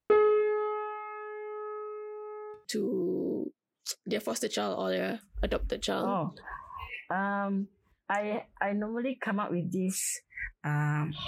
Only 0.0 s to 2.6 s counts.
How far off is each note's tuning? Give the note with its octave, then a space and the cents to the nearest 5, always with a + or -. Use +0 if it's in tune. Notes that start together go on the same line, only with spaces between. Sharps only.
G#4 +30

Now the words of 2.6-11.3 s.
to their foster child or their adopted child. Oh, um, I I normally come up with this um